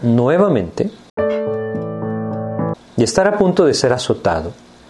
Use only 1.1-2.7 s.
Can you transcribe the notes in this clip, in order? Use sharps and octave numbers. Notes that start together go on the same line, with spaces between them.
A3 D5
A2
E3
A2
A2
E3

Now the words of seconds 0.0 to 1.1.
nuevamente